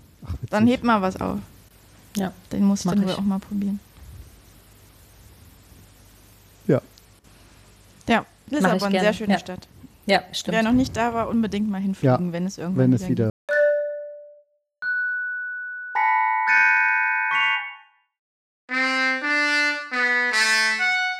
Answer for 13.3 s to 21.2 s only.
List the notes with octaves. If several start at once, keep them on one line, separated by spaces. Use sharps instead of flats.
D5 F#6 A6
F#6
G#5 A5 B5 A#6 B6 C#7
F#6 G6 A6 A#6 C#7 D#7
C#6 B6 C#7 F7
C4
D4
B3
A3
F#5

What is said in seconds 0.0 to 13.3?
Ach, dann hebt mal was auf. Ja. Den musst Mach du wohl ich. auch mal probieren. Ja. Ja, Lissabon, sehr schöne ja. Stadt. Ja, stimmt. Wer noch nicht da war, unbedingt mal hinfliegen, Ja, wenn es irgendwann Wenn es wieder.